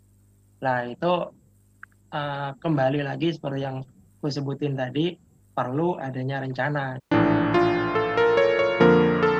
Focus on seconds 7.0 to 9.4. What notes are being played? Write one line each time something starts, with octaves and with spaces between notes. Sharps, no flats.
A#1 A2 E3 D4
F4
A4
A#4
C#5
C#5
F2 D3 F3 A#3 A#4
A4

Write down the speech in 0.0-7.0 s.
Lah itu eh, kembali lagi seperti yang gue sebutin tadi perlu adanya rencana